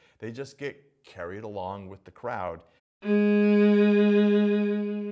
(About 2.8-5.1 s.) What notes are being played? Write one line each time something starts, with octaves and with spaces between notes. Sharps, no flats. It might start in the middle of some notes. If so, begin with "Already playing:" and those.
G#3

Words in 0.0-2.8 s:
They just get carried along with the crowd.